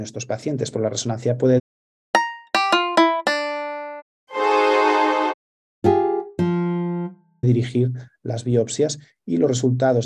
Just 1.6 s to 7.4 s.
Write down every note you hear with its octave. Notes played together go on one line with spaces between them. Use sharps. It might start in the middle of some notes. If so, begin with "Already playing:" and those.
A#5
G4
F4
E4
D4
D#4 F#4 G#4 A4 C5
F4 G4 G#4
F3